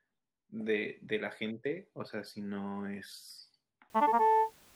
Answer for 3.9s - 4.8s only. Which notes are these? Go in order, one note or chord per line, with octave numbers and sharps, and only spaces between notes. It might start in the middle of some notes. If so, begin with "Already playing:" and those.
A3
D4
A4
A#3
A4